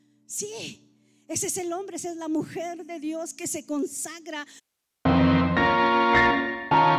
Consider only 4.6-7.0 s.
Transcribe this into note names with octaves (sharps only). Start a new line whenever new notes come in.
F2 D#3 E3 C4
A#3 C#4 F4 A#6
A6 A#6 C7
D#3 C#4 F4 A5 A#5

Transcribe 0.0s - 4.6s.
Sí, ese es el hombre, esa es la mujer de Dios que se consagra.